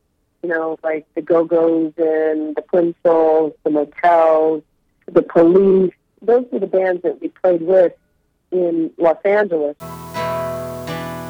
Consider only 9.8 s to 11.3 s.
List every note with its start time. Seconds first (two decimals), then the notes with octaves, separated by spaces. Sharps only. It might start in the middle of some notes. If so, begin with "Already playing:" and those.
Already playing: E2 B2 A3 E4 B4
10.14 E2 B2 A3 E4 B4
10.87 E3 D4 B4 D5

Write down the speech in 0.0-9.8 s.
you know, like the Go-Go's and the Plimsouls, the Motels, the Police. Those were the bands that we played with in Los Angeles.